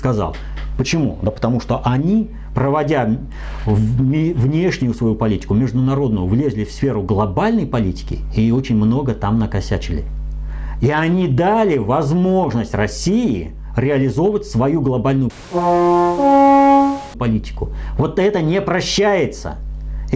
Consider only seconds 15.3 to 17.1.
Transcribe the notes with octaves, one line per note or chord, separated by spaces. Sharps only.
F3
C#4